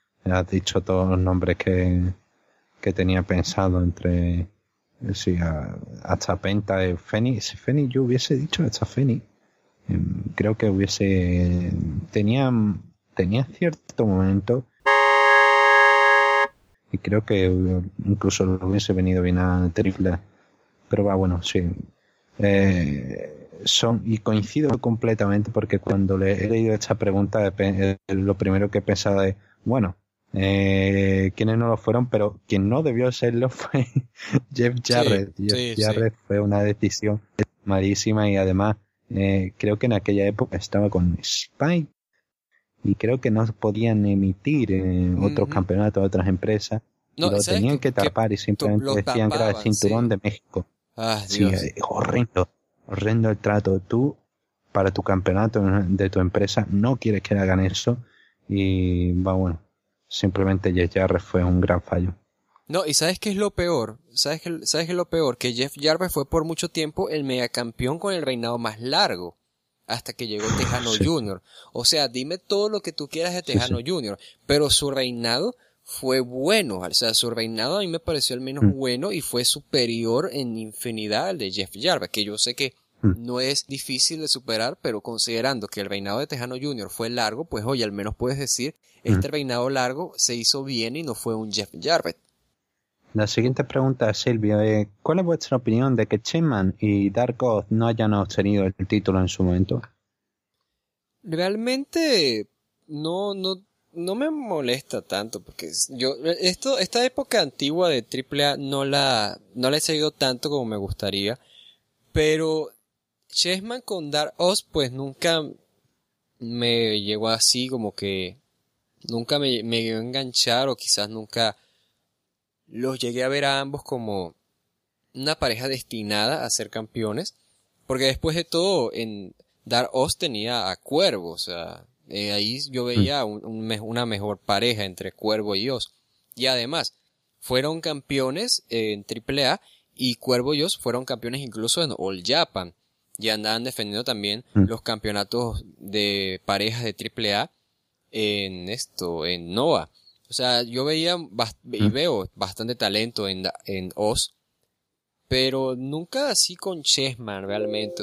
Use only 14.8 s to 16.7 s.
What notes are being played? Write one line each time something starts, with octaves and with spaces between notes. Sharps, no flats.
G#4 C#5 A#5 C6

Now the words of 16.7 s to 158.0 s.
y creo que incluso lo hubiese venido bien a Triple. Pero va, bueno, sí. Eh, son, y coincido completamente porque cuando le he leído esta pregunta, eh, lo primero que he pensado es, bueno, eh, quienes no lo fueron, pero quien no debió serlo fue Jeff Jarrett. Jeff Jarrett fue una decisión malísima y además eh, creo que en aquella época estaba con Spike y creo que no podían emitir en otros campeonatos de otras empresas. No, lo tenían que tapar y simplemente decían que era el cinturón de México. Ah, sí, horrendo, horrendo el trato. Tú, para tu campeonato de tu empresa, no quieres que hagan eso y va bueno. Simplemente Jeff Jarrett fue un gran fallo. No, y ¿sabes qué es lo peor? ¿Sabes qué, ¿Sabes qué es lo peor? Que Jeff Jarrett fue por mucho tiempo el megacampeón con el reinado más largo hasta que llegó Tejano Jr. O sea, dime todo lo que tú quieras de Tejano Jr., pero su reinado fue bueno, o sea, su reinado a mí me pareció al menos mm. bueno y fue superior en infinidad al de Jeff Jarrett, que yo sé que. No es difícil de superar, pero considerando que el reinado de Tejano Jr. fue largo, pues oye, al menos puedes decir, este mm. reinado largo se hizo bien y no fue un Jeff Jarrett. La siguiente pregunta, Silvia, eh, ¿cuál es vuestra opinión de que Chenman y Dark Oath no hayan obtenido el título en su momento? Realmente no, no, no me molesta tanto porque yo esto esta época antigua de AAA no la no la he seguido tanto como me gustaría, pero Chessman con Dark Oz pues nunca me llegó así como que nunca me, me llegó a enganchar o quizás nunca los llegué a ver a ambos como una pareja destinada a ser campeones, porque después de todo en Dark Oz tenía a Cuervo, o sea, eh, ahí yo veía una mejor pareja entre Cuervo y Oz. Y además, fueron campeones en AAA y Cuervo y Oz fueron campeones incluso en All Japan. Y andaban defendiendo también mm. los campeonatos de parejas de AAA en esto, en Noah. O sea, yo veía y mm. veo bastante talento en, en Oz, pero nunca así con Chessman realmente.